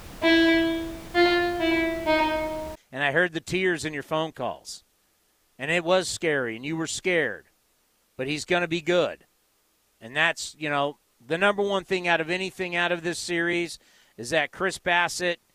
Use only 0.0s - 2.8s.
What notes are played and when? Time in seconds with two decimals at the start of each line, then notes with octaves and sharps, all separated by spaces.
0.23 E4
1.15 F4
1.60 E4
2.06 D#4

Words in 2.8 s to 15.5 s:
And I heard the tears in your phone calls. And it was scary, and you were scared. But he's going to be good. And that's, you know, the number one thing out of anything out of this series is that Chris Bassitt,